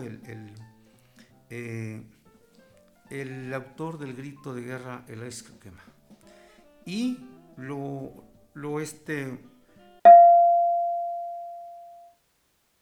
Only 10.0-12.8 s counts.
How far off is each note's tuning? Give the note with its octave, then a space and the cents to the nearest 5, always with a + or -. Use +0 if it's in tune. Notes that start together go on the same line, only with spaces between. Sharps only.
F5 -20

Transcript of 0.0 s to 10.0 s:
el, eh, el, autor del grito de guerra El Escaquema. Y lo, lo este,